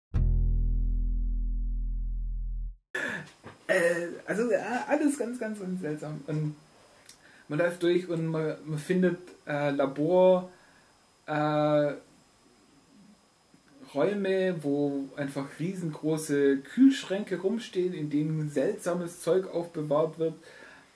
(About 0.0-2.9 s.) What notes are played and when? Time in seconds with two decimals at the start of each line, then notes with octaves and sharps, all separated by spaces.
0.14 E1 B2